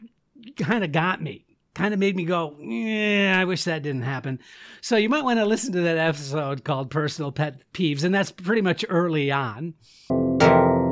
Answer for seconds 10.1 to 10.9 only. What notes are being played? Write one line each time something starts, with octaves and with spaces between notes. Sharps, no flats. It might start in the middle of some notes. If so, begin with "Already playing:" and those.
Already playing: F2 C3 E3 A3
F2 C3 E3 A3 A#4